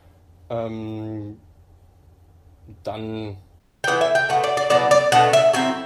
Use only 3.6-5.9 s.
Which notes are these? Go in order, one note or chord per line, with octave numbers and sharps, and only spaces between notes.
G5
E3 B3 E4 F#5
E5
G5
B2 F#3 A3 F#5
D5
D5
B2 F#3 B3 E4 D5
D5
B2 A3 D4 F#5
E5
F#3 C4 E4 E5